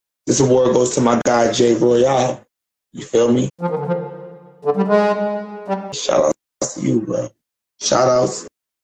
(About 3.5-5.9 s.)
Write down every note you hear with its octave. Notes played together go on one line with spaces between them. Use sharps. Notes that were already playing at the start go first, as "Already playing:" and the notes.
F3
D#3
D3
F3
D3
G3
G#3
G3